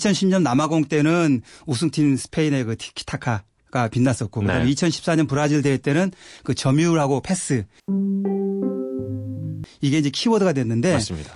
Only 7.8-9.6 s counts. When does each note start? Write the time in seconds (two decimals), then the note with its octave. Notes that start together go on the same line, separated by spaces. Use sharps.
7.88 G3
8.25 G4
8.62 C4
8.99 G#2
9.37 D#3